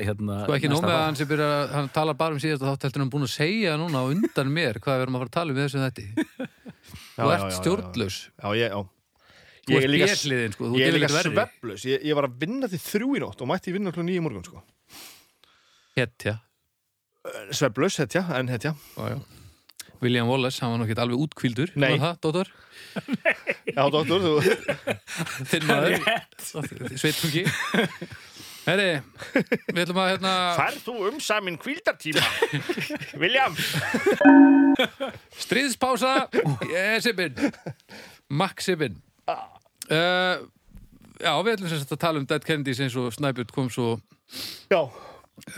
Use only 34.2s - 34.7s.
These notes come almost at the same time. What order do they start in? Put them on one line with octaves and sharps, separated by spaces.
D5 C#4 E4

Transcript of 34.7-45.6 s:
Stríðspása. Sibin. Max Sibin. Uh, Já, við ætlum sem sagt að tala um Dead Kennedys eins og Snæbjörn kom svo Já,